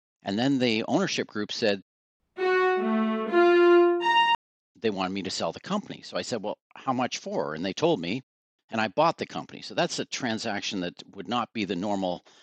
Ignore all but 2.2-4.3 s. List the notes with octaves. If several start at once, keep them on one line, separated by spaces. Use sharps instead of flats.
F#4
A3
F4
A#5